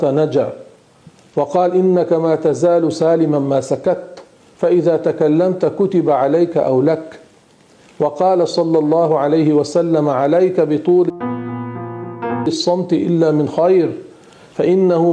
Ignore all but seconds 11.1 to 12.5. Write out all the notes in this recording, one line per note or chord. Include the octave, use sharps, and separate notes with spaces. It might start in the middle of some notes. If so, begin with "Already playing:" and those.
Already playing: F3
A#2 B3
A#2
F3
F3
A#3
A#2 B3